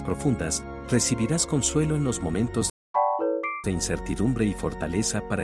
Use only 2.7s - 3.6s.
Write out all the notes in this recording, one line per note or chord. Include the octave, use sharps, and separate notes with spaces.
D5 F#5 G5 A5 B5 C#6
E4 A4 B4 C#5
D6 C7 D7